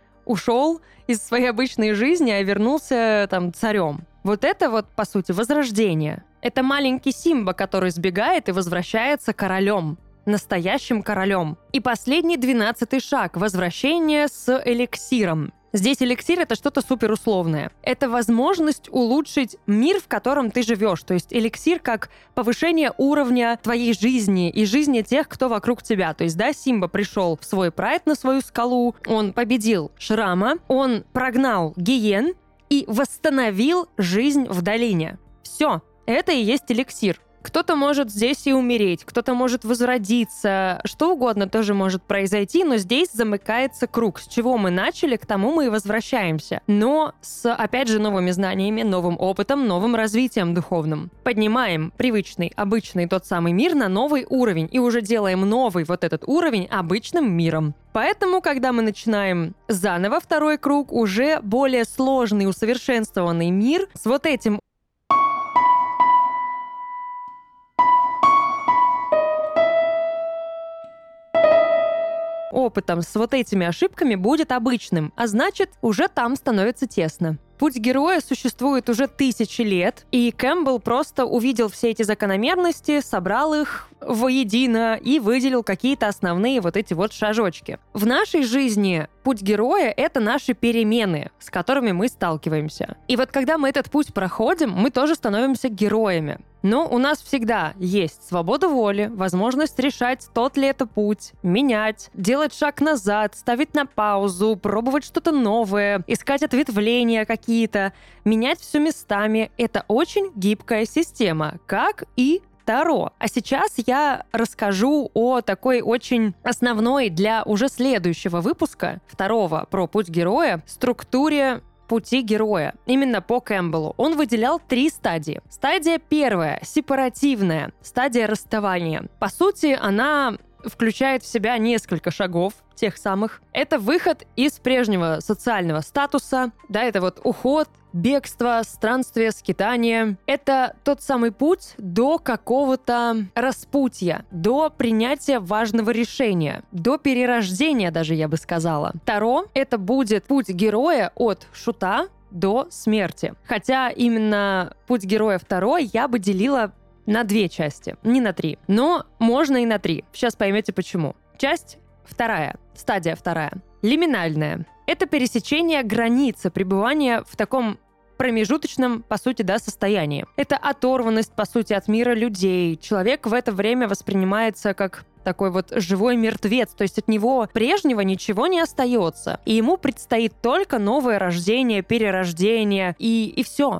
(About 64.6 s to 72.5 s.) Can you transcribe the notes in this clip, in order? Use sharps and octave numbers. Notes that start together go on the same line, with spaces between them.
C#6
B5
B5
B5
C#6
B5
D#5
E5
E5
D#5
E5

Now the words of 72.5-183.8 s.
опытом, с вот этими ошибками будет обычным, а значит, уже там становится тесно. Путь героя существует уже тысячи лет, и Кэмпбелл просто увидел все эти закономерности, собрал их воедино и выделил какие-то основные вот эти вот шажочки. В нашей жизни путь героя— это наши перемены, с которыми мы сталкиваемся. И вот когда мы этот путь проходим, мы тоже становимся героями. Но у нас всегда есть свобода воли, возможность решать, тот ли это путь, менять, делать шаг назад, ставить на паузу, пробовать что-то новое, искать ответвления какие-то, менять все местами. Это очень гибкая система, как и Таро. А сейчас я расскажу о такой очень основной для уже следующего выпуска, второго про путь героя, структуре пути героя. Именно по Кэмпбеллу. Он выделял три стадии. Стадия первая– сепаративная, стадия расставания. По сути, она включает в себя несколько шагов, тех самых. Это выход из прежнего социального статуса, да, это вот уход, бегство, странствие, скитание. Это тот самый путь до какого-то распутья, до принятия важного решения, до перерождения даже, я бы сказала. Таро— это будет путь героя от шута до смерти. Хотя именно путь героя второй я бы делила на две части, не на три. Но можно и на три. Сейчас поймете почему. Часть вторая, стадия вторая. Лиминальная. Это пересечение границы пребывания в таком промежуточном, по сути, да, состоянии. Это оторванность, по сути, от мира людей. Человек в это время воспринимается как такой вот живой мертвец, то есть от него прежнего ничего не остается. И ему предстоит только новое рождение, перерождение и, и все.